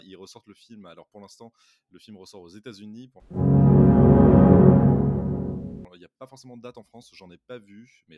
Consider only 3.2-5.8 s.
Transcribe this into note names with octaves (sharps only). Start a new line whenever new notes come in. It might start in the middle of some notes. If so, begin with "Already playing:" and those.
G1 C#2 F#2 A2 C#3